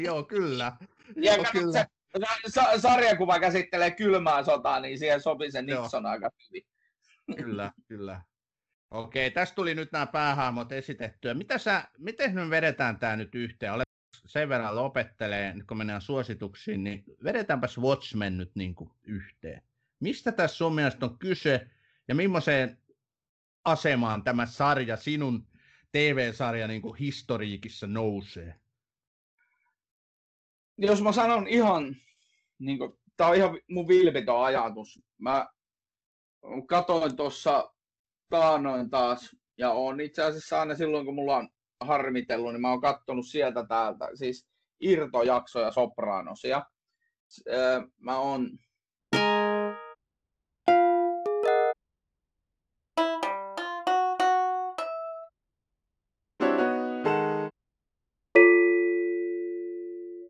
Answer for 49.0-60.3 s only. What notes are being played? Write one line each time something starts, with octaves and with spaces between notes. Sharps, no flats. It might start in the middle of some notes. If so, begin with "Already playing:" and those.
G#3 A#4 D#5 G#5
F4 F5
G#4
A#4 D#5 F#5
E4
G3
F4
F#4
F#4
E5
G3 C4 D4 E4 F#4 C#5
B3 D#4 F#4 C#5
D#3 G#3 A4 F#5 E7
F4 A4 C#5 B6 D#7